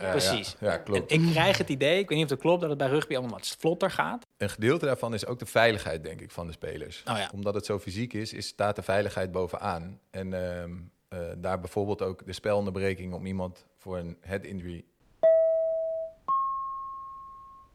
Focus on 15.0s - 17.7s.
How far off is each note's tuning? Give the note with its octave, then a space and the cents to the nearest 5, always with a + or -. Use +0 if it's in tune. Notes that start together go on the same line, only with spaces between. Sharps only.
E5 -25
C#6 -45